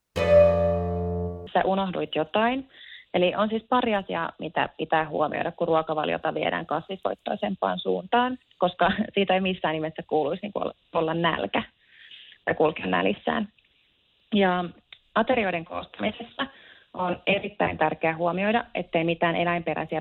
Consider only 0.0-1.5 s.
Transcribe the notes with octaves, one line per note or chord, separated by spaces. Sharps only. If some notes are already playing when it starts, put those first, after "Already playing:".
F2 B4 D5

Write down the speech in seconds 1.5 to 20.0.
sä unohduit jotain. Eli on siis pari asiaa, mitä pitää huomioida, kun ruokavaliota viedään kasvisvoittoisempaan suuntaan, koska siitä ei missään nimessä kuuluisi niin olla, nälkä tai kulkea nälissään. Ja aterioiden koostamisessa on erittäin tärkeää huomioida, ettei mitään eläinperäisiä